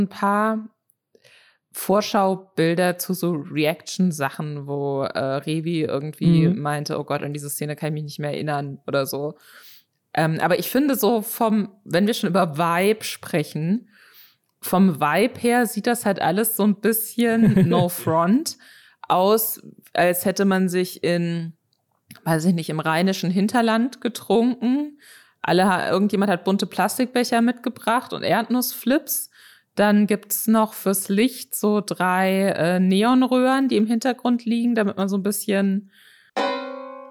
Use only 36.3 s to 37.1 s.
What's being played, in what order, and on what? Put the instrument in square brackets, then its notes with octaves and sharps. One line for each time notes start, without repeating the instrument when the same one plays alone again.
[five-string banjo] C4 C#4 B4 C5